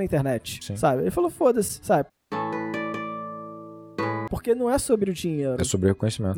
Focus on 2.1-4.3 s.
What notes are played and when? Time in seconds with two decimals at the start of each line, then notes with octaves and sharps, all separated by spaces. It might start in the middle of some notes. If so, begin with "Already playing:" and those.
2.32 A2 E3 A3 A4
2.52 B4
2.74 D5
2.94 D5
3.98 A2 G#3 B4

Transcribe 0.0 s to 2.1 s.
internet, Sim. sabe? Ele falou, foda-se, sabe?